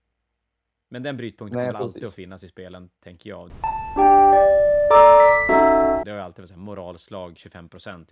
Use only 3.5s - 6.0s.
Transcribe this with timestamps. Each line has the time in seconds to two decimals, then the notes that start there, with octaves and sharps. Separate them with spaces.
3.64 A5
3.96 D4 G4 G5
4.33 D5
4.90 A4 D5 A#5 D6 E6
5.20 B6
5.49 C#4 D#4 F#4 A4 E5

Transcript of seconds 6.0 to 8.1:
Det har ju alltid varit moralslag 25 procent.